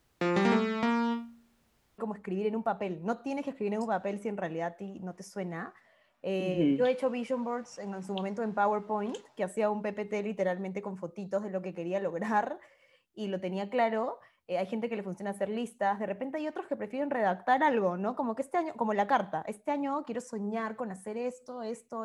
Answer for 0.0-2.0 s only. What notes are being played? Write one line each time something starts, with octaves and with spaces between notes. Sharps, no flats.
F3
G3
A#3
A3
A#3